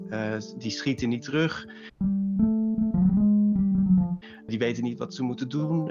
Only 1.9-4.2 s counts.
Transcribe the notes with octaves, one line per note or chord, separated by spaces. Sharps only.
G3
A3
A3
F3
F#3
G3
G#3
G3
G3
F#3
F3